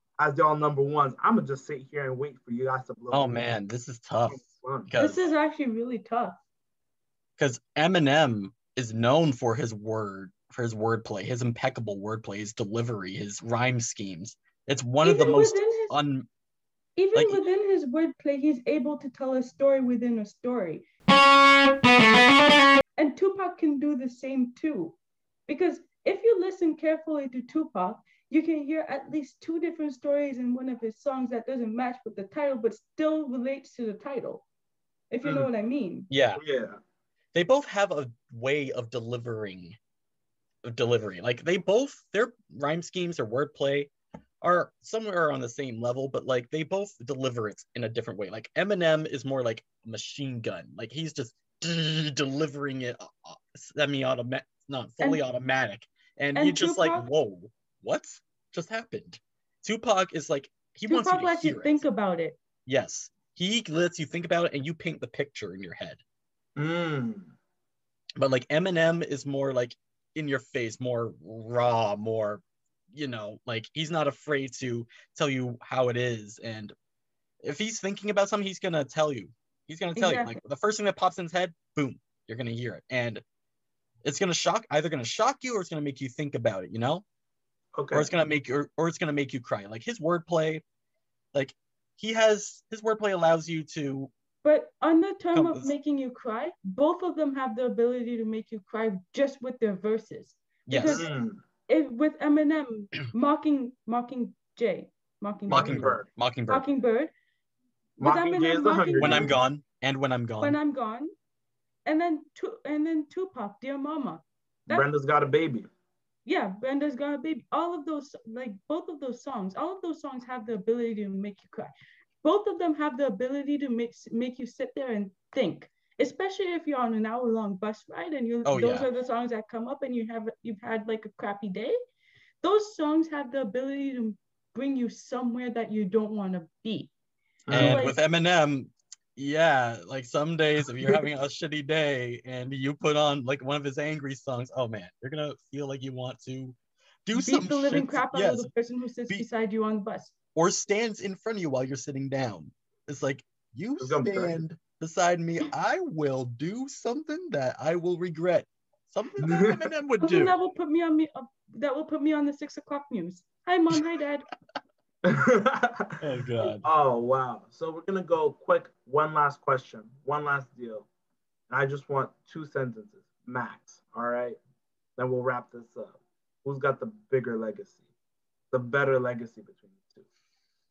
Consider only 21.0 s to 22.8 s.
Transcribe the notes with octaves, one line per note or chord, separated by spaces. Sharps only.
C#4
B3
A3
B3
C#4
D4
D4
C#4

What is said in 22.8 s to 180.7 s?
And Tupac can do the same too. Because if you listen carefully to Tupac, you can hear at least two different stories in one of his songs that doesn't match with the title, but still relates to the title. If you know Mm. what I mean. yeah. Yeah. they both have a way of delivering of delivery like they both their rhyme schemes or wordplay are somewhere on the same level but like they both deliver it in a different way like eminem is more like a machine gun like he's just delivering it uh, semi-automatic not fully automatic and, and you're just like whoa what just happened tupac is like he wants you to lets hear you it. think about it. yes he lets you think about it and you paint the picture in your head Mm. but like Eminem is more like in your face, more raw, more you know, like he's not afraid to tell you how it is. And if he's thinking about something, he's gonna tell you. He's gonna tell Exactly. you. Like the first thing that pops in his head, boom, you're gonna hear it, and it's gonna shock, either gonna shock you or it's gonna make you think about it. You know, Okay. or it's gonna make you, or it's gonna make you cry. Like his wordplay, like he has his wordplay allows you to But on the term of making you cry, both of them have the ability to make you cry just with their verses. yes, Because- Mm. If with Eminem mocking mocking Jay, mocking Mockingbird, Mockingbird. Mockingbird. With Mockingjay is Eminem, the Hunger when I'm gone, and when I'm gone. When I'm gone, and then tu- and then Tupac, Dear Mama. That- Brenda's got a baby. Yeah, Brenda's got a baby. All of those, like both of those songs, all of those songs have the ability to make you cry. Both of them have the ability to make make you sit there and think. Especially if you're on an hour long bus ride and you Oh, those yeah. are the songs that come up and you have you've had like a crappy day. Those songs have the ability to bring you somewhere that you don't want to be. And like- with Eminem, yeah, like some days if you're having a shitty day and you put on like one of his angry songs, oh man, you're gonna feel like you want to do Beat some the living shit, crap out yes, of the person who sits Be- beside you on the bus. or stands in front of you while you're sitting down. It's like you It's gonna be great. stand beside me, I will do something that I will regret. Something that Eminem would Something do. that will put me on me uh, that will put me on the six o'clock news. Hi mom, hi dad. Oh god. oh wow. So we're gonna go quick. One last question. One last deal. And I just want two sentences max. All right. Then we'll wrap this up. Who's got the bigger legacy? The better legacy between the two.